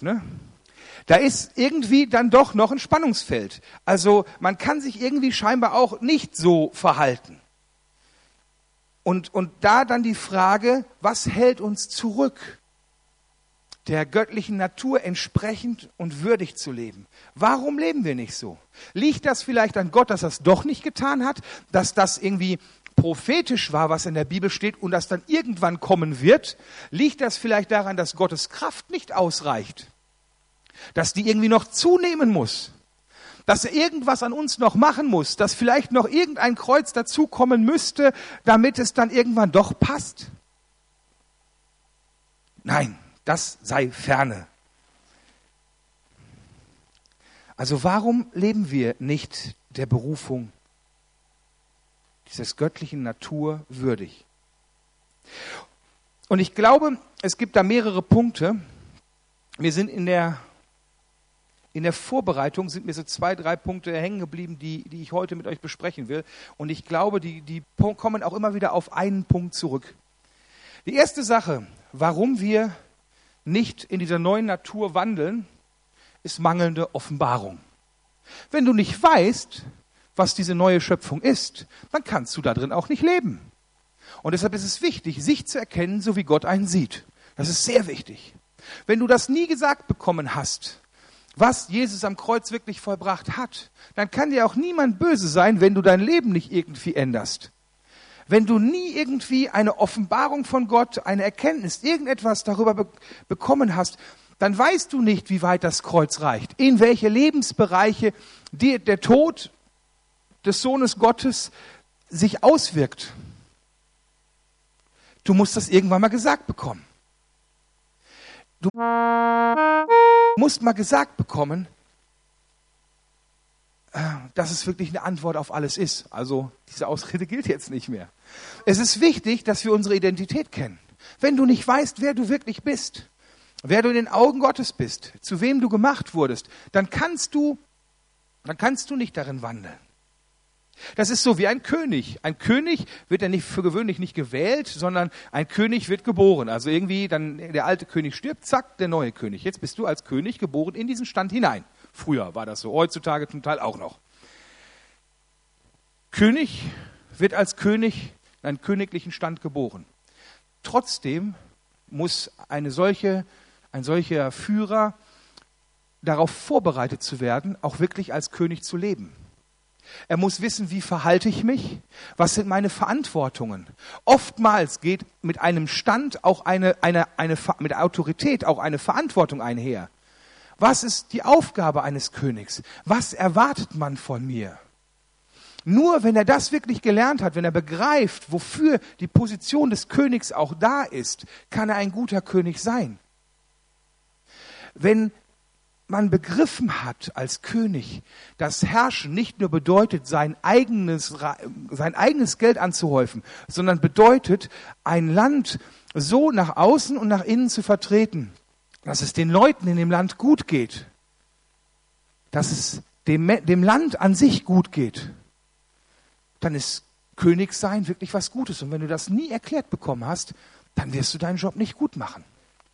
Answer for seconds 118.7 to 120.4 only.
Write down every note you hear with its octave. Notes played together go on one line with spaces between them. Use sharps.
A#3
D#4
A#4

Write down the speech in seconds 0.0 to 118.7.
ne? Da ist irgendwie dann doch noch ein Spannungsfeld. Also man kann sich irgendwie scheinbar auch nicht so verhalten. Und, und da dann die Frage, was hält uns zurück? der göttlichen Natur entsprechend und würdig zu leben. Warum leben wir nicht so? Liegt das vielleicht an Gott, dass er es doch nicht getan hat, dass das irgendwie prophetisch war, was in der Bibel steht und das dann irgendwann kommen wird? Liegt das vielleicht daran, dass Gottes Kraft nicht ausreicht? Dass die irgendwie noch zunehmen muss? Dass er irgendwas an uns noch machen muss? Dass vielleicht noch irgendein Kreuz dazukommen müsste, damit es dann irgendwann doch passt? Nein, das sei ferne. Also warum leben wir nicht der Berufung dieses göttlichen Natur würdig? Und ich glaube, es gibt da mehrere Punkte. Wir sind in der, in der Vorbereitung sind mir so zwei, drei Punkte hängen geblieben, die, die ich heute mit euch besprechen will. Und ich glaube, die, die kommen auch immer wieder auf einen Punkt zurück. Die erste Sache, warum wir nicht in dieser neuen Natur wandeln, ist mangelnde Offenbarung. Wenn du nicht weißt, was diese neue Schöpfung ist, dann kannst du da drin auch nicht leben. Und deshalb ist es wichtig, sich zu erkennen, so wie Gott einen sieht. Das ist sehr wichtig. Wenn du das nie gesagt bekommen hast, was Jesus am Kreuz wirklich vollbracht hat, dann kann dir auch niemand böse sein, wenn du dein Leben nicht irgendwie änderst. Wenn du nie irgendwie eine Offenbarung von Gott, eine Erkenntnis, irgendetwas darüber be bekommen hast, dann weißt du nicht, wie weit das Kreuz reicht, in welche Lebensbereiche dir der Tod des Sohnes Gottes sich auswirkt. Du musst das irgendwann mal gesagt bekommen. Du